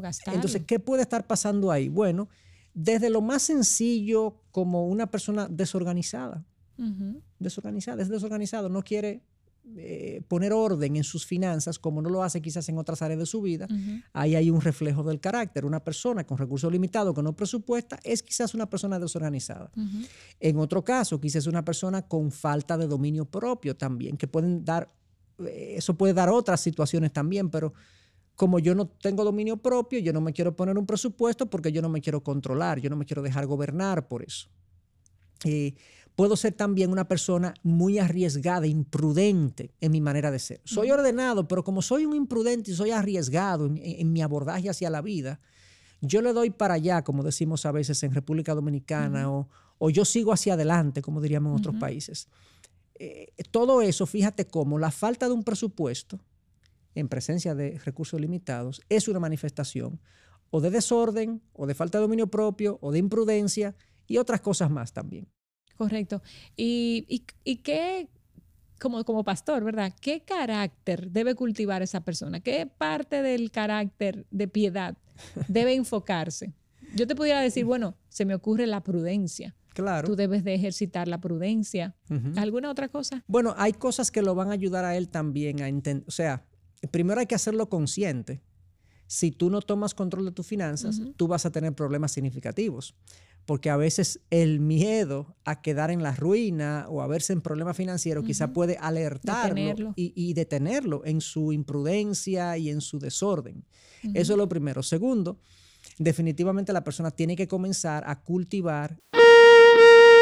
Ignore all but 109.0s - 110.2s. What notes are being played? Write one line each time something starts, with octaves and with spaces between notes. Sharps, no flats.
A#4
A#4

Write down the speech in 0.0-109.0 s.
gastarlo. Entonces, ¿qué puede estar pasando ahí? Bueno, desde lo más sencillo como una persona desorganizada. Desorganizada, es desorganizado, no quiere eh, poner orden en sus finanzas, como no lo hace quizás en otras áreas de su vida, ahí hay un reflejo del carácter. Una persona con recursos limitados que no presupuesta es quizás una persona desorganizada. En otro caso, quizás una persona con falta de dominio propio también, que pueden dar, eh, eso puede dar otras situaciones también, pero como yo no tengo dominio propio, yo no me quiero poner un presupuesto porque yo no me quiero controlar, yo no me quiero dejar gobernar por eso. Eh, puedo ser también una persona muy arriesgada, imprudente en mi manera de ser. Soy ordenado, pero como soy un imprudente y soy arriesgado en, mi abordaje hacia la vida, yo le doy para allá, como decimos a veces en República Dominicana, o, yo sigo hacia adelante, como diríamos en otros países. Eh, todo eso, fíjate cómo la falta de un presupuesto en presencia de recursos limitados es una manifestación o de desorden, o de falta de dominio propio, o de imprudencia, y otras cosas más también. Correcto. ¿Y, y, qué, como, como pastor, ¿verdad? ¿Qué carácter debe cultivar esa persona? ¿Qué parte del carácter de piedad debe enfocarse? Yo te pudiera decir, bueno, se me ocurre la prudencia. Claro. Tú debes de ejercitar la prudencia. ¿Alguna otra cosa? Bueno, hay cosas que lo van a ayudar a él también a entender. O sea, primero hay que hacerlo consciente. Si tú no tomas control de tus finanzas, tú vas a tener problemas significativos porque a veces el miedo a quedar en la ruina o a verse en problemas financieros quizá puede alertarlo y, detenerlo en su imprudencia y en su desorden. Eso es lo primero. Segundo, definitivamente la persona tiene que comenzar a cultivar